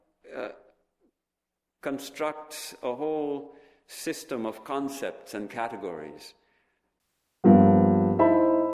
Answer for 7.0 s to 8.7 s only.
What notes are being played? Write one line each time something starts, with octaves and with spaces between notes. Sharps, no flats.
G2 F3 A#3 B3
D#4 E4 C5 E5 A5 B5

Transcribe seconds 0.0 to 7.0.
uh, constructs a whole system of concepts and categories,